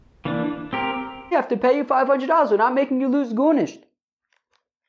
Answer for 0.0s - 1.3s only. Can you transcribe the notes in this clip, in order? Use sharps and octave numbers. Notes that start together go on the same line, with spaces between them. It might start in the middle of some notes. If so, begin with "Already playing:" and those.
E3 A#3 D4
C4 G4 A#4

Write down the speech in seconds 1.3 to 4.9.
have to pay you five hundred dollars? We're not making you lose gunished.